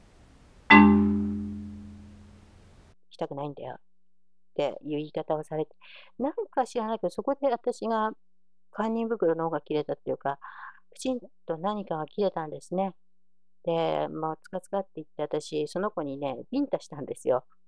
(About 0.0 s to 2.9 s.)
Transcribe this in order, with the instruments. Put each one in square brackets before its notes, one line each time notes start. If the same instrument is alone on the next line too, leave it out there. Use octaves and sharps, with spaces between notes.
[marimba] F2 G#3 D4 G4 C6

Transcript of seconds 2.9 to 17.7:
きたくないんだよっていう言い方をされて、なんか知らないけど、そこで私が堪忍袋の方が切れたっていうか、きちんと何かが切れたんですね。で、まあ、つかつかって言って私、その子にね、ビンタしたんですよ。